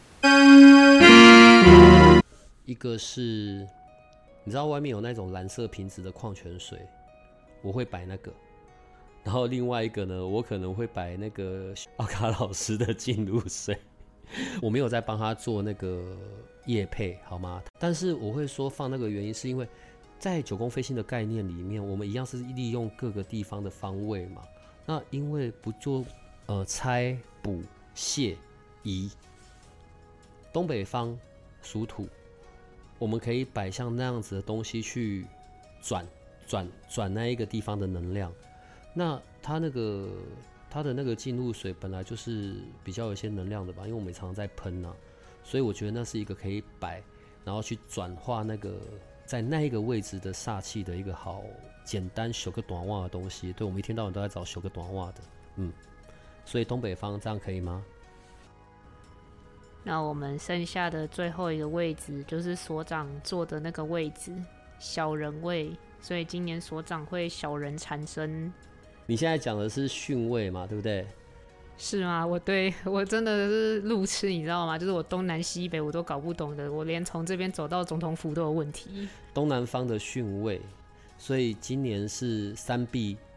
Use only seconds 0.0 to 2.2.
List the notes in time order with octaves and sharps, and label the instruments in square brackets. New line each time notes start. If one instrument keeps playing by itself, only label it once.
[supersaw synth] C#4 G6 D#7
[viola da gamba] A#3 F4 [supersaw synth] F6 B6 D7
[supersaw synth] D#2 F4 B5 [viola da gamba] F#3